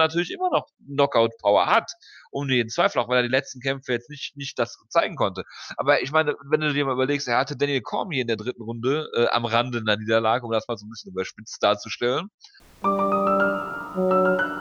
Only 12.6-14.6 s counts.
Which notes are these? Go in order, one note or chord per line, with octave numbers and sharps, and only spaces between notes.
G3 D6
D6
D#6
E6
F6
F#3
E6
F6
F#6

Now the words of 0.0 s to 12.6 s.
natürlich immer noch Knockout-Power hat. Um jeden Zweifel, auch weil er die letzten Kämpfe jetzt nicht, nicht das zeigen konnte. Aber ich meine, wenn du dir mal überlegst, er hatte Daniel Cormier in der dritten Runde äh, am Rande einer Niederlage, um das mal so ein bisschen überspitzt darzustellen.